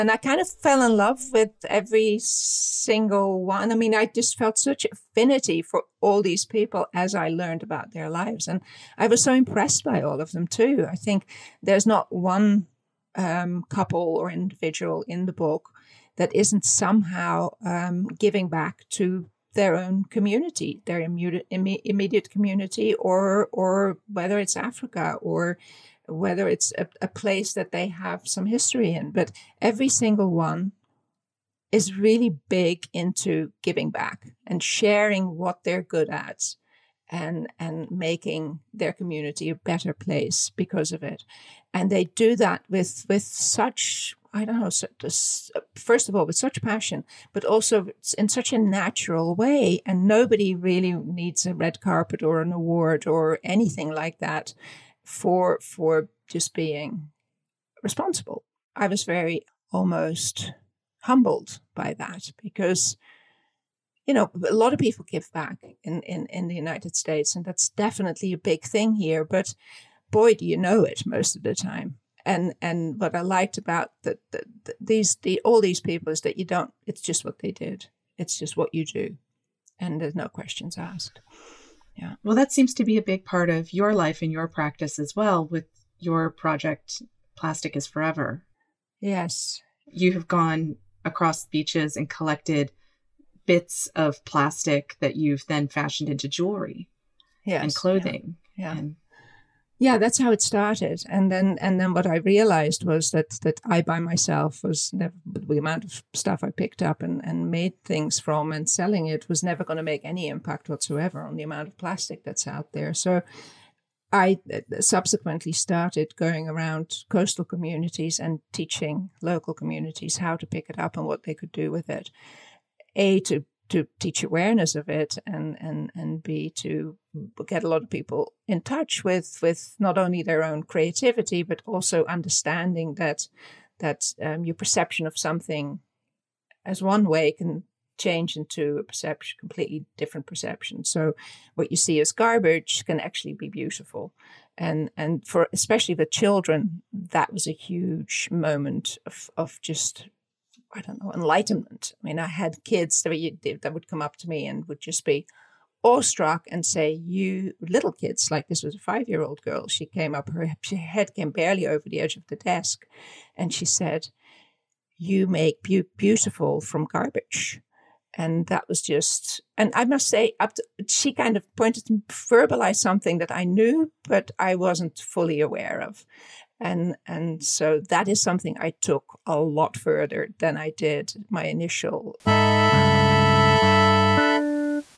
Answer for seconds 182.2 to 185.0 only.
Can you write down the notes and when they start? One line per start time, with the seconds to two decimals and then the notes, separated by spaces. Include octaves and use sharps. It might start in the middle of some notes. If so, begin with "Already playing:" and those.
182.27 G#2 D#4 A4 E5 B5
182.72 C#2 G2
183.62 G2
184.17 D4